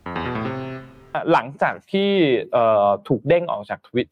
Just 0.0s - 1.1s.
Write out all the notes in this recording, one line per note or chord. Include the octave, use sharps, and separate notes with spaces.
F2
E2
B2
A2
C3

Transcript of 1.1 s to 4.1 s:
หลังจากที่ถูกเด้งออกจาก